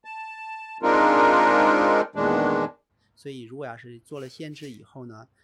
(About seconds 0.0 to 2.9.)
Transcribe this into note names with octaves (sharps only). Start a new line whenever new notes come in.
A5
G#3 C4 D4 D#4 F4 A#4
E2 A#2 D#3 G#3 D4